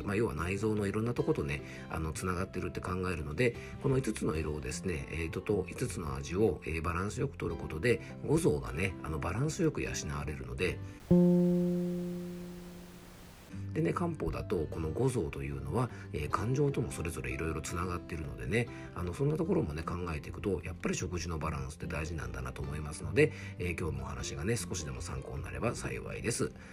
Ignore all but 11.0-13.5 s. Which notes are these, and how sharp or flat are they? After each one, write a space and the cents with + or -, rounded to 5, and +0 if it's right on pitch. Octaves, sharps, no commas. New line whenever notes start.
F3 +20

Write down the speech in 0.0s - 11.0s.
まあ、要は内臓のいろんなとことね、あの、つながってるって考えるので、この5つの色をですね、えー、とと5つの味を、えー、バランスよく取ることで、五臓がね、あの、バランスよく養われるので、